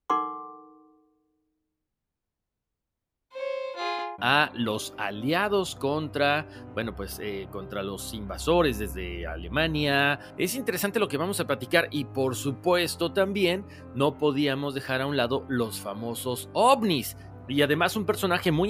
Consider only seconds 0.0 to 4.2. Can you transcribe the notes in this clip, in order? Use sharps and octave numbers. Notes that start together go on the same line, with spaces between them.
D#4 A4 A#4 F#5 C6 D6
C5 C#5
F4 G#4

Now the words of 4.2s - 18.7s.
a los aliados contra, bueno, pues eh, contra los invasores desde Alemania. Es interesante lo que vamos a platicar y por supuesto también no podíamos dejar a un lado los famosos ovnis. Y además un personaje muy